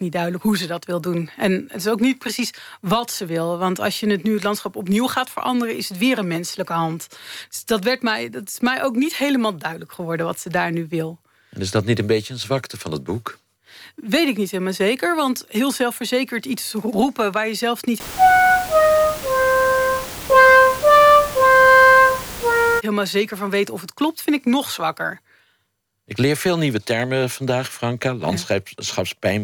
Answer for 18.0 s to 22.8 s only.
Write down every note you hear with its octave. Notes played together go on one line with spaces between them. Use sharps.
F#5
D#5
C5
C5
D5
C5
A#4